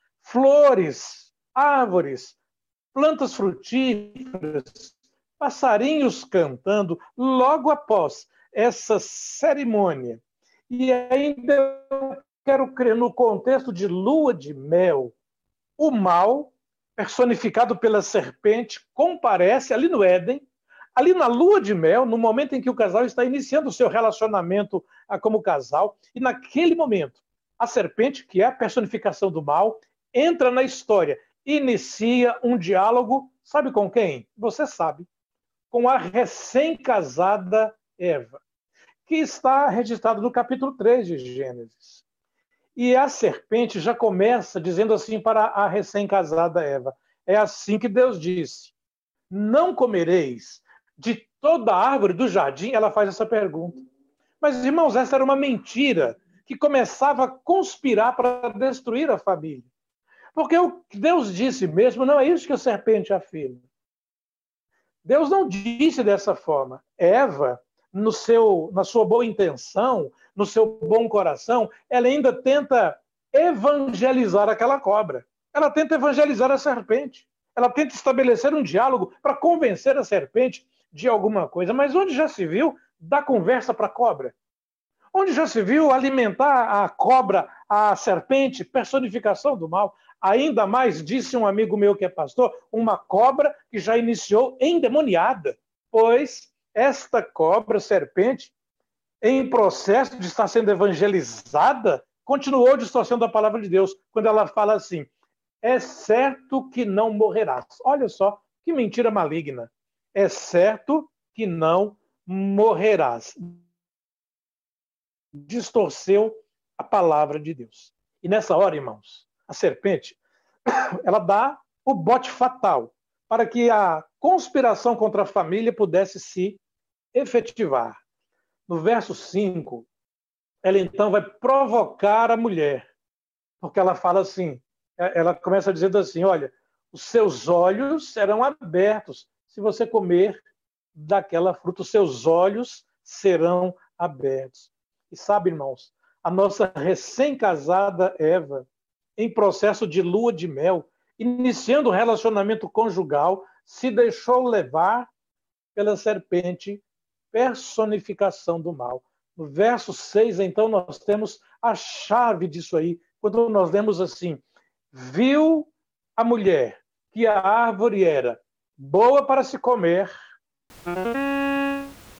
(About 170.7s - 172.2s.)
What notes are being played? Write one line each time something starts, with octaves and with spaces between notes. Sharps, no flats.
F3
F#3
A#3
C#4